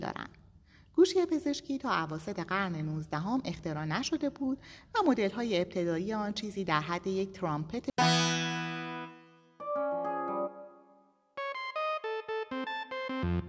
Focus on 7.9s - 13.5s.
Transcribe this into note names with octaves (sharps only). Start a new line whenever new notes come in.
E3 B3
D5
C#4
F3
G#4
G3
C#5
C6
D#5
A4
A4
C4
A5
C5
C4
F2